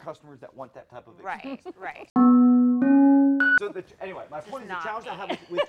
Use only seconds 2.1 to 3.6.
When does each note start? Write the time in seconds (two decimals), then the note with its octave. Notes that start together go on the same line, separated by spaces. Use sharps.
2.16 B3
2.82 C#4
3.40 F#6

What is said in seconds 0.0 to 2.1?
customers that want that type of experience Right, right.